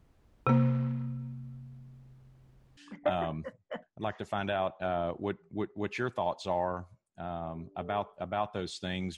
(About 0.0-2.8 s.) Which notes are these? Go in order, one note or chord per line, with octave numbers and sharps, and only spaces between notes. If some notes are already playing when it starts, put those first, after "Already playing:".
C3 A#3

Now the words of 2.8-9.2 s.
Um, I'd like to find out uh, what what what your thoughts are um, about about those things.